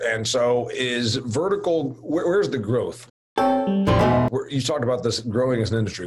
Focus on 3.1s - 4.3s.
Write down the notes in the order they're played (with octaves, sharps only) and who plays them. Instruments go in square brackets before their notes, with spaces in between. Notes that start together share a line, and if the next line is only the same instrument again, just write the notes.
[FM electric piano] C4 C#5 G5 [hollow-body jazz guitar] A4
[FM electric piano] G3
[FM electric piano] A1 E2 E3 [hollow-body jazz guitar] D3 F3 G3
[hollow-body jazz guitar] G#2 B2 A3 [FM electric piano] B5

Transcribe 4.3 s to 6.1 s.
Where, you talked about this growing as an industry.